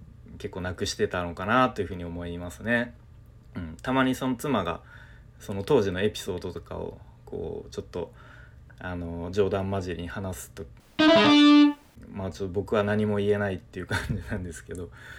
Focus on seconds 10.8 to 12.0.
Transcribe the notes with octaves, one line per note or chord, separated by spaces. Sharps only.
D#4
E4
G#3
D4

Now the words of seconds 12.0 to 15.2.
まあちょっと僕は何も言えないっていう感じなんですけど、